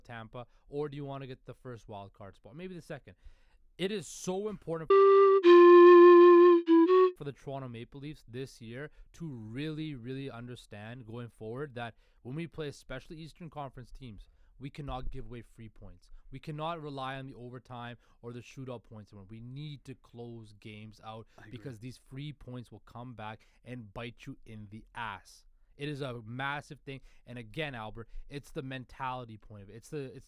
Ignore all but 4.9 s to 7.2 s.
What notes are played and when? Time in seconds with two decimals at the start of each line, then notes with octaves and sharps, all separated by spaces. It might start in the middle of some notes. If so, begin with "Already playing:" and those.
Already playing: G4
5.43 F4
6.67 E4
6.87 F#4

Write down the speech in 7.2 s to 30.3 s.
for the Toronto Maple Leafs this year to really, really understand going forward that when we play, especially Eastern Conference teams, we cannot give away free points. We cannot rely on the overtime or the shootout points. We need to close games out because these free points will come back and bite you in the ass. It is a massive thing. And again, Albert, it's the mentality point of it. It's the it's